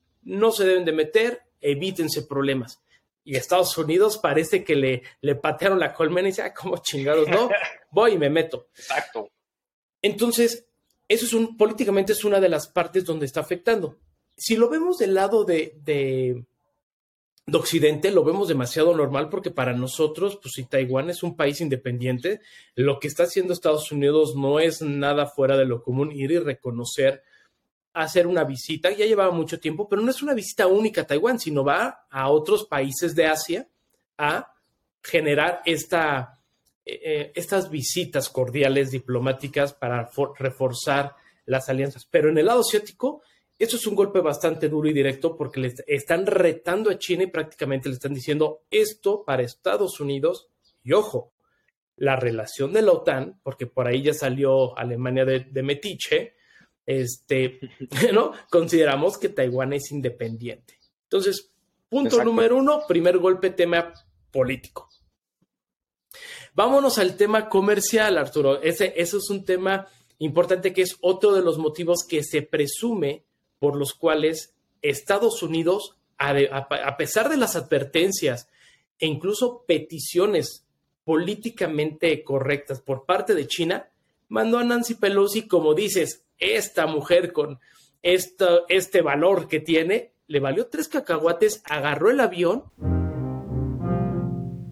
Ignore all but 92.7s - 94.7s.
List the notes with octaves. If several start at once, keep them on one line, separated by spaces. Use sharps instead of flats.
F2 C3 D#3
C2 C3
D2 C3
C2 A#2 F3